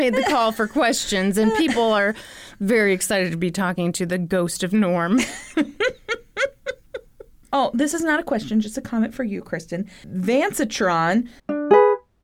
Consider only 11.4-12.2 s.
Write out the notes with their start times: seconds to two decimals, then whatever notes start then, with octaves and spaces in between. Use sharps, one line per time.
11.49 D4
11.71 G#4 B4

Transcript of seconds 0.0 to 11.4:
made the call for questions, and people are very excited to be talking to the ghost of Norm. Oh, this is not a question, just a comment for you, Kristen. Vancitron